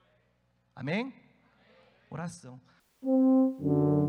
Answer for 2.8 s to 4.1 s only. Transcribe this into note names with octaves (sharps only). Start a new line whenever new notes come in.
C4
F#2 D3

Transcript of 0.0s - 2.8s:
Amém? Oração.